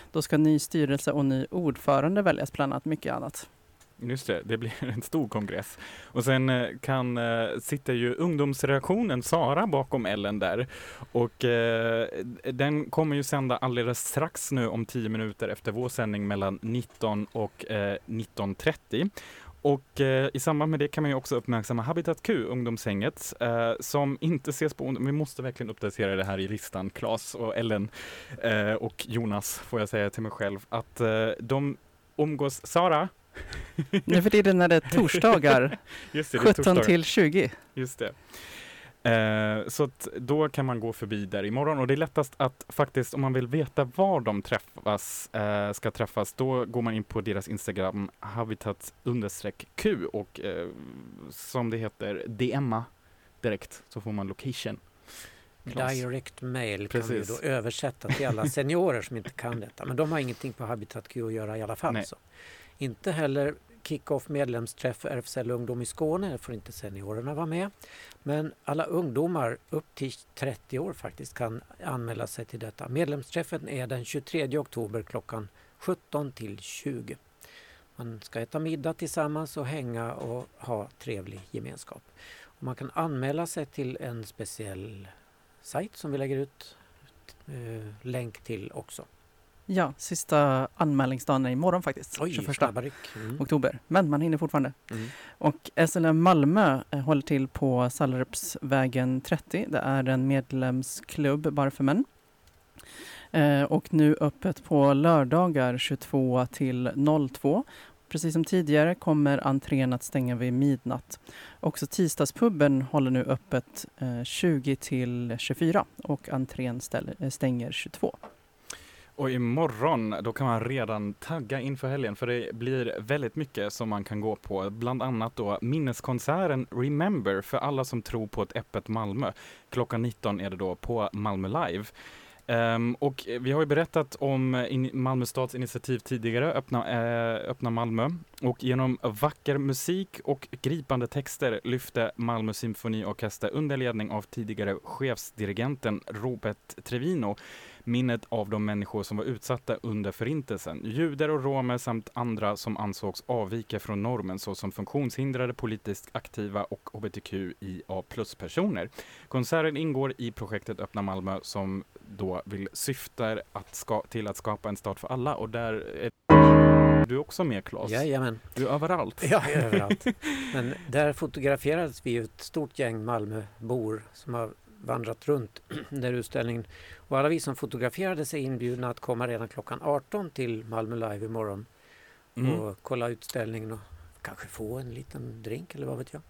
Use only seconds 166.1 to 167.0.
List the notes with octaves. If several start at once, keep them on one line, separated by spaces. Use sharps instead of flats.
D#2 D#3 G#3 C#4 B5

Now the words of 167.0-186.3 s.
du också med Claes. Jajamän. Du är överallt. Ja, överallt. Men där fotograferades vi ett stort gäng Malmöbor som har vandrat runt där utställningen. Och alla vi som fotograferades är inbjudna att komma redan klockan 18 till Malmö Live imorgon Mm, och kolla utställningen och kanske få en liten drink eller vad vet jag.